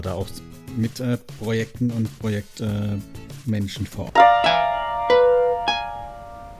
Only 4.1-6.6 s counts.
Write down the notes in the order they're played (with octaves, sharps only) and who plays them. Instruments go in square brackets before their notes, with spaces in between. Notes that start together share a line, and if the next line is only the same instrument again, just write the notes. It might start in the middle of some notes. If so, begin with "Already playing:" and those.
[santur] D5 F5 A#5
[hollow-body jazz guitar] E5 G#5
B4
G#5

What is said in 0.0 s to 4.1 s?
da auch mit äh, Projekten und Projektmenschen äh, vor